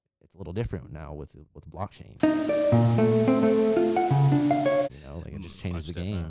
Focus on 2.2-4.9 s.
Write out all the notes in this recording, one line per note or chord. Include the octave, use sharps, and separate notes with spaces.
D#4
D5
A#2
A3
C4
A3
F4
F#5
C#3
D4
F5
C#5